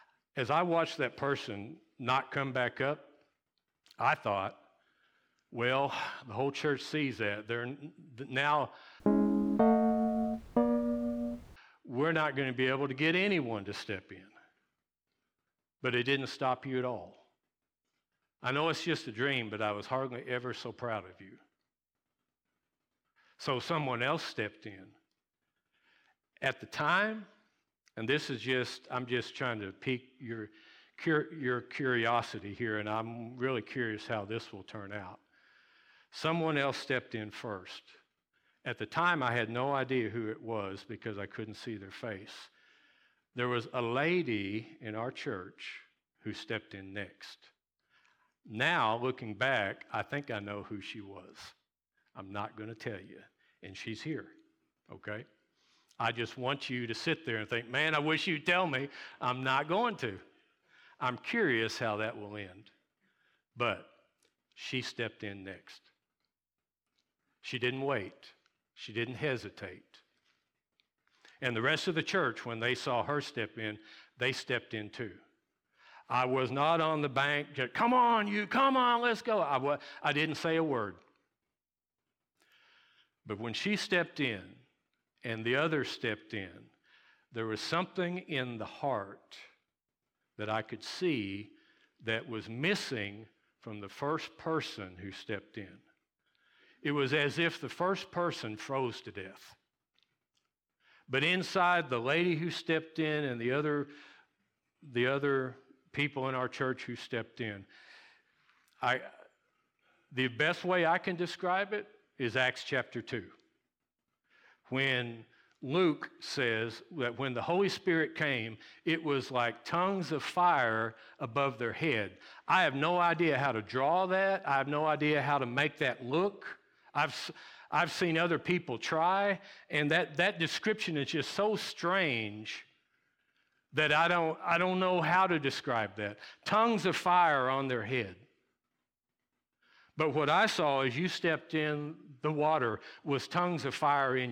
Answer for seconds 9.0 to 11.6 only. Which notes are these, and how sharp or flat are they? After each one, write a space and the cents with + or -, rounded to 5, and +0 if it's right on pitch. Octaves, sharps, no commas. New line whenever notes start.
G#3 +0 C#4 +0 E4 -40
A3 +30 D#5 +0 F#5 -35
A#3 +45 D5 +0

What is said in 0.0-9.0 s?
As I watched that person not come back up, I thought, well, the whole church sees that. They're, now